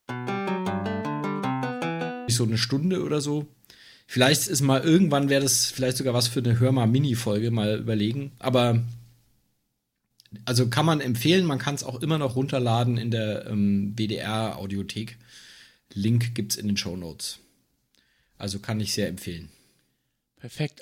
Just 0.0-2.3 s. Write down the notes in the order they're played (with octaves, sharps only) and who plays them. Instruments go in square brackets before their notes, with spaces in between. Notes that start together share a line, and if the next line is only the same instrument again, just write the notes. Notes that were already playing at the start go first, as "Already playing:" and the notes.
[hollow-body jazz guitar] B2
G3
F#3
G2
A3
D3
G3
C3
B3
E3
B3